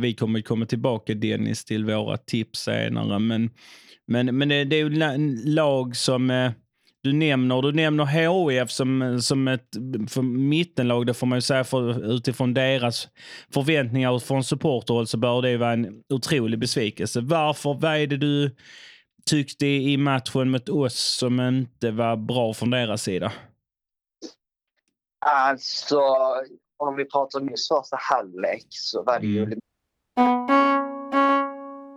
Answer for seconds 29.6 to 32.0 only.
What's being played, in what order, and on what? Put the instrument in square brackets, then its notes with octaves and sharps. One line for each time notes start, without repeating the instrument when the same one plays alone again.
[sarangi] B3
C#4
C#4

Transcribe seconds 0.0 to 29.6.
Vi kommer ju komma tillbaka, Dennis, till våra tips senare. Men, men, men det, det är ju lag som eh, du nämner. Du nämner HIF som, som ett för mittenlag. Det får man ju säga för, utifrån deras förväntningar och från supporterhåll så bör det vara en otrolig besvikelse. Varför? Vad är det du tyckte i matchen mot oss som inte var bra från deras sida? Alltså, om vi pratar om just första halvlek så var det ju Mm.